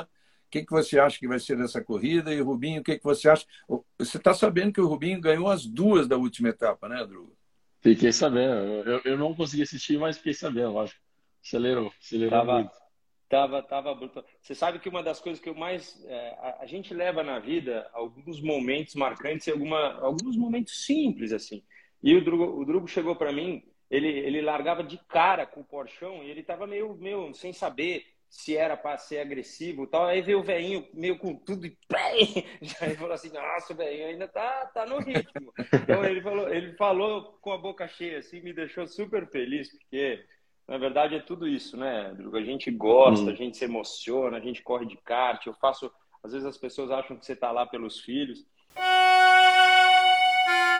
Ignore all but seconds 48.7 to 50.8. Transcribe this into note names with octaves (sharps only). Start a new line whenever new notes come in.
F#4 F#5
F4